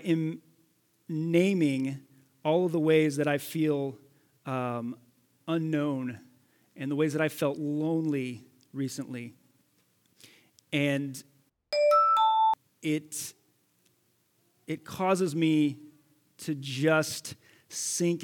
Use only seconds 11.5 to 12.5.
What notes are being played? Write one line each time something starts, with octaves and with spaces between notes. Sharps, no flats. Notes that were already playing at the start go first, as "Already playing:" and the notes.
D5
E6
A5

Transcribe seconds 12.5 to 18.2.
it, it causes me to just sink